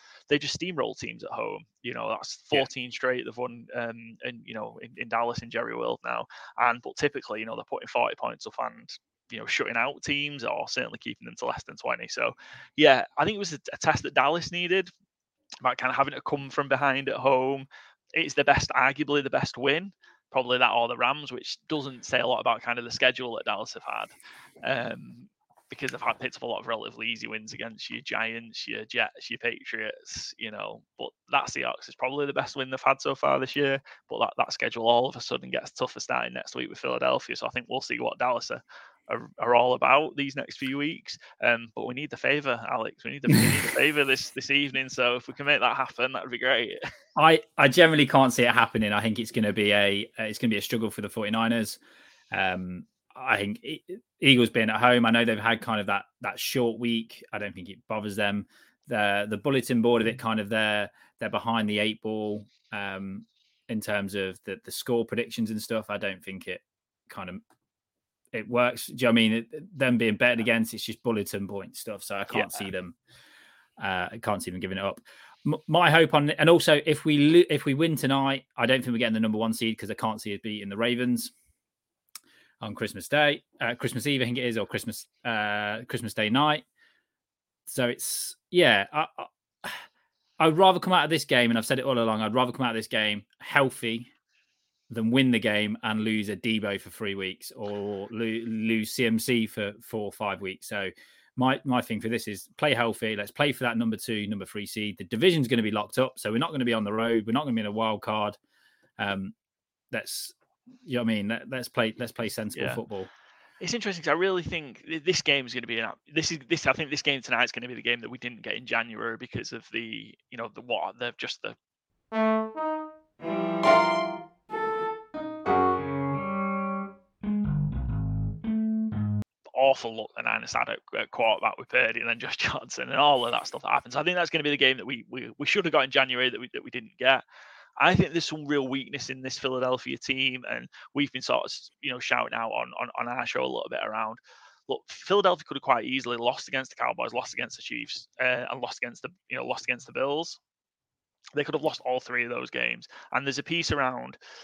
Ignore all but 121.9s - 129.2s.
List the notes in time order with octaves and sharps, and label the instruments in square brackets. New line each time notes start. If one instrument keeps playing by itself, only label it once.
[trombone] A3
D#4
[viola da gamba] E3 F3 G3
[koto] F4 A#4 D5 [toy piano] E5 F#5 G5 [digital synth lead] C6
[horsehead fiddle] A4
[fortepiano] D#4
[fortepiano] F#2 G#4 F#5 [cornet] F#4
[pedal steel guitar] C#3 [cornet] C#5
[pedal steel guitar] G3
[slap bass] G#3
G1
B1
G#1
A3
G#2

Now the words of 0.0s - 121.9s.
they just steamroll teams at home. You know, that's 14 yeah. straight they've won um and you know in, in Dallas in Jerry World now. And but typically, you know, they're putting 40 points up and you know, shutting out teams or certainly keeping them to less than 20. So yeah, I think it was a, a test that Dallas needed about kind of having to come from behind at home. It's the best, arguably the best win probably that or the Rams, which doesn't say a lot about kind of the schedule that Dallas have had. Um, because they've had picked up a lot of relatively easy wins against your Giants, your Jets, your Patriots, you know. But that Seahawks is probably the best win they've had so far this year. But that, that schedule all of a sudden gets tougher starting next week with Philadelphia. So I think we'll see what Dallas are, are, are all about these next few weeks. Um, but we need the favour, Alex. We need the, we need the favour this this evening. So if we can make that happen, that would be great. I, I generally can't see it happening. I think it's going to be a it's going to be a struggle for the 49ers. Um, I think Eagles being at home, I know they've had kind of that that short week. I don't think it bothers them. The the bulletin board of it kind of they're they're behind the eight ball um, in terms of the the score predictions and stuff. I don't think it kind of it works. Do you know I mean? It, them being betted against, it's just bulletin point stuff. So I can't yeah. see them. Uh, I can't see them giving it up. M- my hope on, and also if we lo- if we win tonight, I don't think we're getting the number one seed because I can't see it beating the Ravens on Christmas Day, uh, Christmas Eve, I think it is, or Christmas uh, Christmas Day night. So it's yeah. I, I, would rather come out of this game, and I've said it all along. I'd rather come out of this game healthy than win the game and lose a Deebo for three weeks or lo- lose CMC for four or five weeks. So my my thing for this is play healthy. Let's play for that number two, number three seed. The division's going to be locked up, so we're not going to be on the road. We're not going to be in a wild card. Um, let's you know what I mean. Let, us play let's play sensible yeah. football. It's interesting because I really think this game is going to be an, this is this I think this game tonight is going to be the game that we didn't get in January because of the you know the what the just the